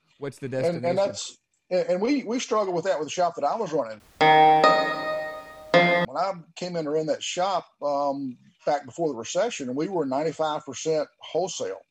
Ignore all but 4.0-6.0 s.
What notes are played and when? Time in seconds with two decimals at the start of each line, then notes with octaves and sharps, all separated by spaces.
4.21 D#3
4.64 D#5
5.74 F3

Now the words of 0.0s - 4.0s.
What's the destination? And, and, that's and we we struggled with that with the shop that I was running.